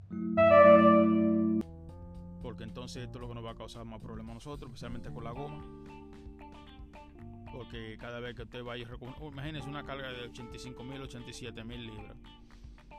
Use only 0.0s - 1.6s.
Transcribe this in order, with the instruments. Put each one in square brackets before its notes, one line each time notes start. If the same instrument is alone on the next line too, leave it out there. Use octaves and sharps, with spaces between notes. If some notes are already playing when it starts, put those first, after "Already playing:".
Already playing: [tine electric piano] G2
F#3 A3 E4
[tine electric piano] G2 [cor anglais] E5
[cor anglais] D5
[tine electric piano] F#3 A3 E4 [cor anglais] D5
[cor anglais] D5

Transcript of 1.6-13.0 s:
porque entonces esto es lo que nos va a causar más problemas a nosotros, especialmente con la goma. Porque cada vez que usted vaya a imagínese una carga de 85 mil, 87 mil libras.